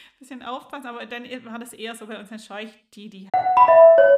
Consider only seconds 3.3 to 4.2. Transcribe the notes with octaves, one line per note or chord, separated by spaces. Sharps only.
F#5
B5
E5
C#5